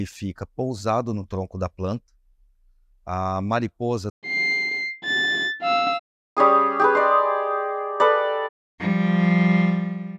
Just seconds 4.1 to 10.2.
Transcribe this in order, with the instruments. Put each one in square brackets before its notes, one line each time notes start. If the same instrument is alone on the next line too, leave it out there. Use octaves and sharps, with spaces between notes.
[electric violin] C7
A6
F5 E6
[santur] G3 C#4 G#4 D#6
G4 G#4 B4
D5 D#5 C6
A4 B4 D5
[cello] F3 G3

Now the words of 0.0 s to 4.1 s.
fica pousado no tronco da planta. A mariposa,